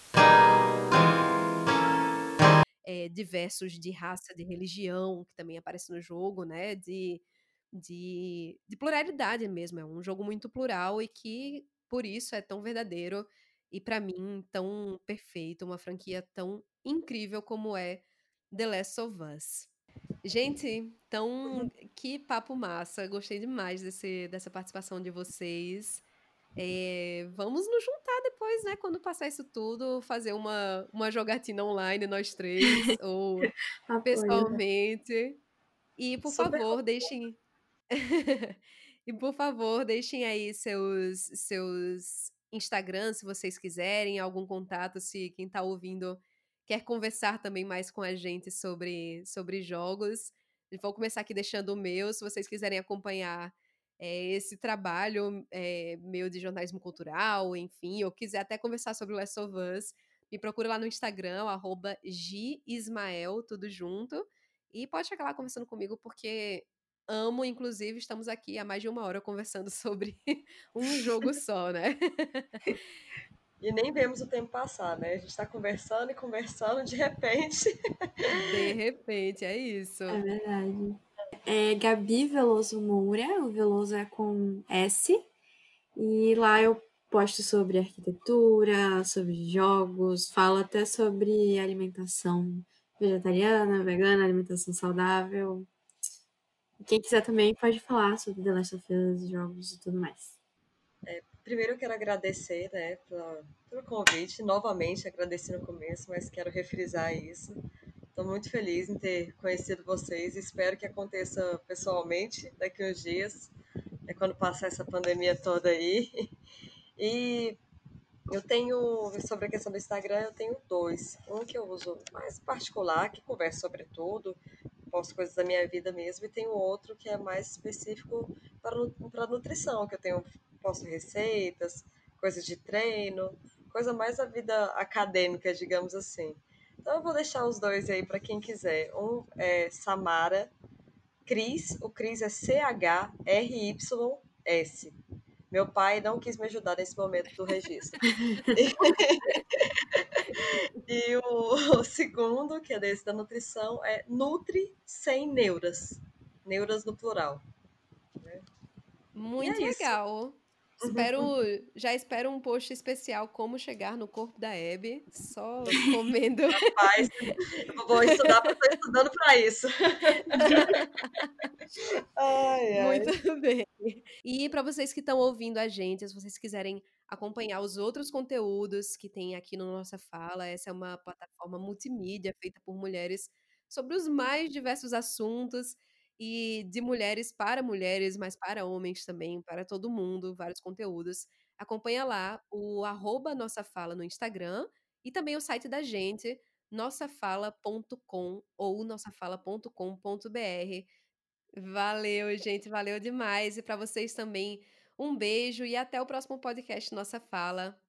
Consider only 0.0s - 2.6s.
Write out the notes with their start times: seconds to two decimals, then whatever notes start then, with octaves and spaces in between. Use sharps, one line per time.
0.14 B2 G3 A#3 D#4 G#4
0.92 E3 G#3 C4 F4
1.67 A#3 C#4 E4 A4
2.39 D#3 G3 C4 E4 G#4